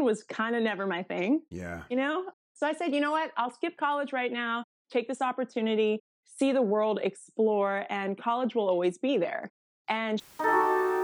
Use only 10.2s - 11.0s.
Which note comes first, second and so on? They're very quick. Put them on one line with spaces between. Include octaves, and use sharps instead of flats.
D#4 A4 G4 F#4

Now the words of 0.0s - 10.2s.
was kind of never my thing. Yeah. You know? So I said, you know what? I'll skip college right now, take this opportunity, see the world, explore, and college will always be there. And